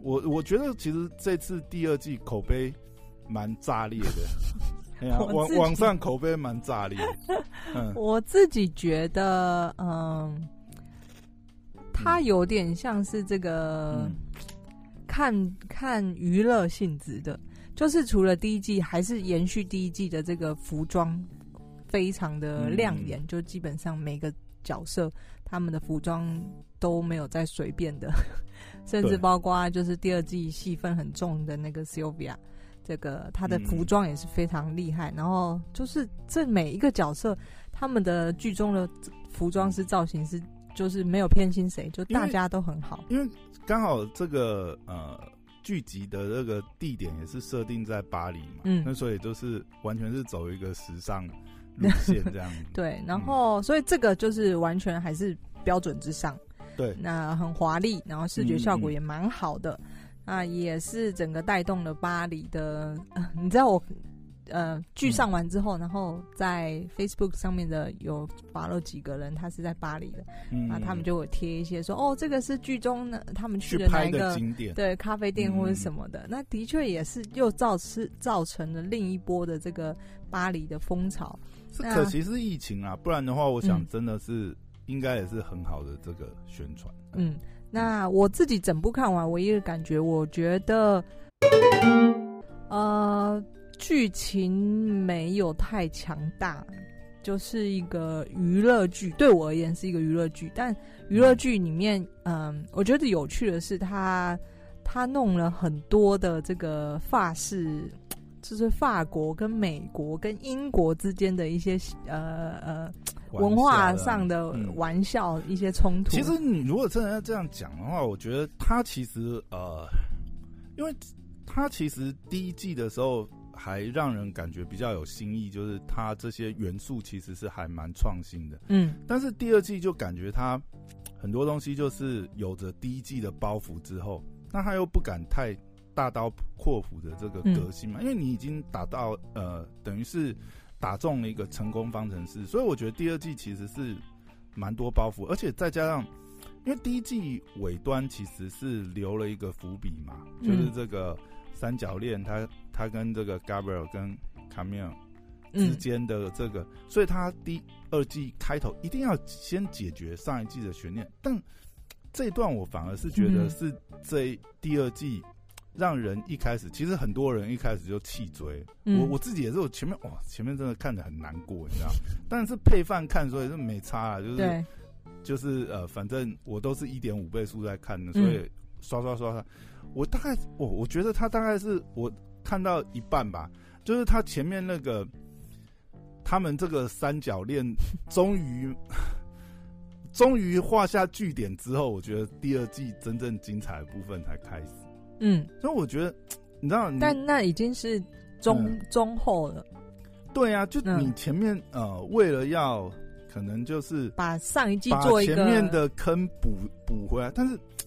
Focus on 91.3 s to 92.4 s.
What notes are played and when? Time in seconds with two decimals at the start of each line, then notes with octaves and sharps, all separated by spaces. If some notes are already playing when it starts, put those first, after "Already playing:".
91.42 C#5
91.52 A4
91.62 B4
91.72 G4
91.82 A#3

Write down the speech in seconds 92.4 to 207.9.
呃。剧情没有太强大，就是一个娱乐剧。对我而言是一个娱乐剧，但娱乐剧里面，嗯，我觉得有趣的是他，他他弄了很多的这个法式，就是法国跟美国跟英国之间的一些呃呃文化上的玩笑，一些冲突。其实你如果真的要这样讲的话，我觉得他其实呃，因为他其实第一季的时候。还让人感觉比较有新意，就是它这些元素其实是还蛮创新的。嗯，但是第二季就感觉它很多东西就是有着第一季的包袱之后，那他又不敢太大刀阔斧的这个革新嘛，嗯、因为你已经打到呃，等于是打中了一个成功方程式，所以我觉得第二季其实是蛮多包袱，而且再加上因为第一季尾端其实是留了一个伏笔嘛，就是这个。三角恋，他他跟这个 Gabriel 跟 Camille 之间的这个，嗯、所以他第二季开头一定要先解决上一季的悬念。但这一段我反而是觉得是这第二季让人一开始，其实很多人一开始就弃追。嗯、我我自己也是，我前面哇，前面真的看得很难过，你知道？但是配饭看，所以是没差啊，就是就是呃，反正我都是一点五倍速在看的，所以。嗯刷刷刷刷，我大概我我觉得他大概是我看到一半吧，就是他前面那个他们这个三角恋终于终于画下句点之后，我觉得第二季真正精彩的部分才开始。嗯，所以我觉得你知道，但那已经是中、嗯、中后了。对啊，就你前面、嗯、呃，为了要可能就是把上一季做一个把前面的坑补补回来，但是